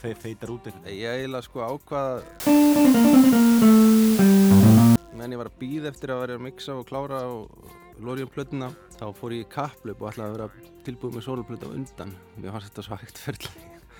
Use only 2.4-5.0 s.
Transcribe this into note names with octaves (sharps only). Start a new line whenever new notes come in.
D4
D4
C4
A#3
D4
C4
C4
A#3
A3
G3
G2
A2
A#2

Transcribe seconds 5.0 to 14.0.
meðan ég var að býða eftir að vera að mixa og klára og Lorien plötuna þá fór ég í kapplöp og ætlaði að vera tilbúið með soloplötu á undan. Mér fannst þetta svo hægt ferli.